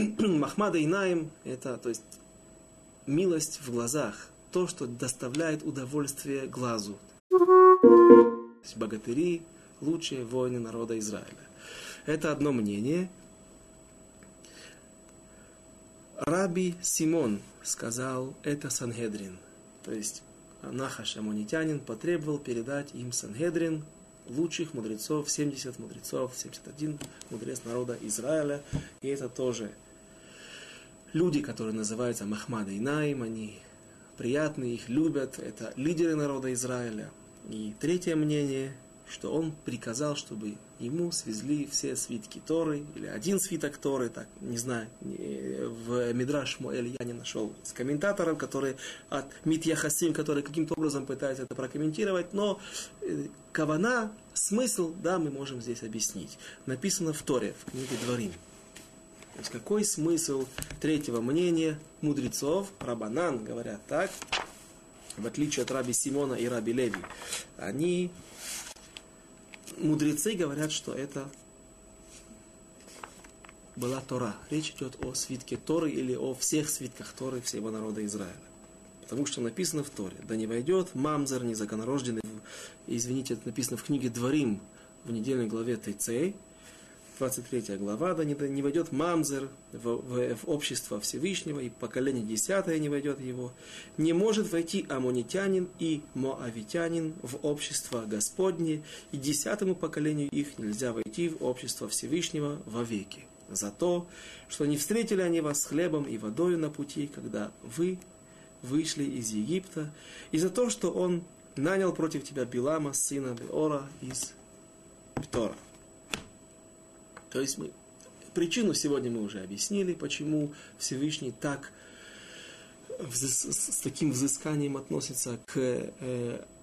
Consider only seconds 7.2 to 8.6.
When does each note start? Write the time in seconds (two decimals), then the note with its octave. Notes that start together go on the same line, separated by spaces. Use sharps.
7.31 F#4
7.39 F4
7.47 F#4
7.83 A#3 F4
8.10 A#3